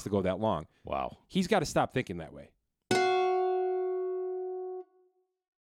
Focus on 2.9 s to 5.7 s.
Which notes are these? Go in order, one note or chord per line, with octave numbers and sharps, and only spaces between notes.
F#4 F5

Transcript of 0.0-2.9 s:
to go that long. Wow. He's got to stop thinking that way.